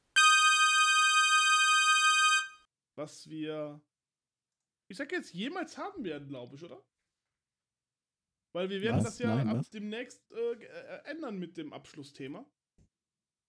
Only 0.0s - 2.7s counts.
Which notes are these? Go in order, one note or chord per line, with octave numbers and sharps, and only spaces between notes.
D#6 G6